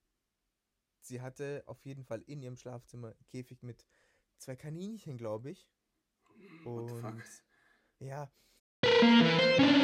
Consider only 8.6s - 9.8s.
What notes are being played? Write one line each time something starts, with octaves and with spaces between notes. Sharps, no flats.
A#4 B4
A#3
E3
C5
C#4 D4